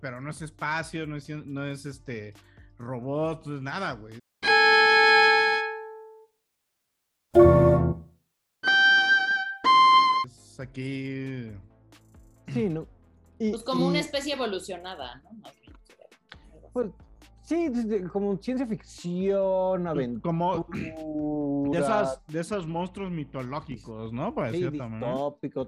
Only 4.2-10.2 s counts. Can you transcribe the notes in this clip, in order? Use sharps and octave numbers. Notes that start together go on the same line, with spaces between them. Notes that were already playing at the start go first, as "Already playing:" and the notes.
A4 G#5
F1 E2 F4 D5 C#6
G5
C6